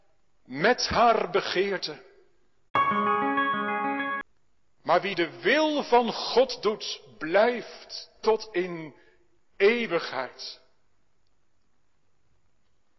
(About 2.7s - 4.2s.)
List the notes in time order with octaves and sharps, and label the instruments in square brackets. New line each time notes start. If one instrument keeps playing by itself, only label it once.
[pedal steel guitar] C#5 [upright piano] C#6
[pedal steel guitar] G#3
G#4
C#4
C#5
G#3
G#4
C#4
C#5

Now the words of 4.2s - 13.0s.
Maar wie de wil van God doet, blijft tot in eeuwigheid.